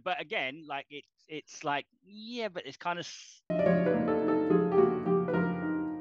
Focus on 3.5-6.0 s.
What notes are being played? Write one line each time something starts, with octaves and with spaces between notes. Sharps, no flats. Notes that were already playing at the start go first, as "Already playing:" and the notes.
Already playing: F3 D#5 E5
D5
F3 C#5
B4
A#3
A4
D#4
A4
F3 G#4
G4
A#3 F#4
F3 G4
B4
F3 A#4
D#4